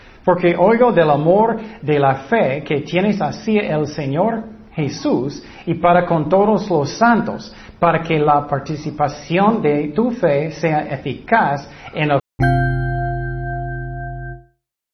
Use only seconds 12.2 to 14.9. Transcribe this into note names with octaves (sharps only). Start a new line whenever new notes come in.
G1 C3 F4 F5 G6